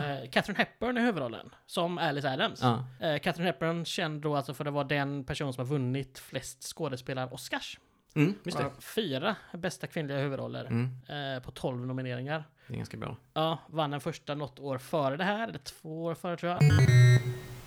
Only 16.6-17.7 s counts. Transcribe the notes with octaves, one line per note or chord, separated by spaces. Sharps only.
D3
G2
C3
B2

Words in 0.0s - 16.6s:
Eh, Catherine Hepburn är huvudrollen, som Alice Adams. Ja. Eh, Catherine Hepburn känd då alltså för att vara den person som har vunnit flest skådespelar-Oscars. Mm, fyra bästa kvinnliga huvudroller Mm, eh, på 12 nomineringar. det är ganska bra. Ja, vann den första något år före det här, eller två år före tror jag.